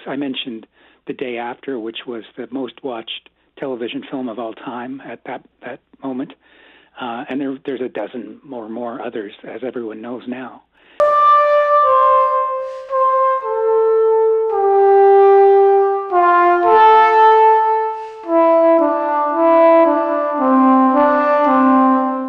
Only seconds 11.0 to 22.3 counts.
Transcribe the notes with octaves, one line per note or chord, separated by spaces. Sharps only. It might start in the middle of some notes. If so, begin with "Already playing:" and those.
Already playing: D5
C5
C5
A4
G4
F4
A4
E4
D4
E4
D4
C4
D4
C4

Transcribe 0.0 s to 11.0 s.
I mentioned the day after, which was the most watched television film of all time at that that moment, uh, and there, there's a dozen more more others, as everyone knows now.